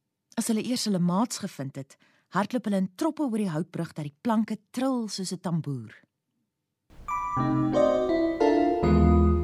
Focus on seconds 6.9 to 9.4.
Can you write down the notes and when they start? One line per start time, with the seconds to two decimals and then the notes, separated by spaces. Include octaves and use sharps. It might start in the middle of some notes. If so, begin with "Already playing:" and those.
7.08 B5 D6
7.37 C3 A3 D#4
7.72 C4 F#4 C5 D5 D#5
8.09 E4
8.40 D4 E4 F4 A4 A#4 F5
8.83 D#2 E3 G#3 B3 F4 D#6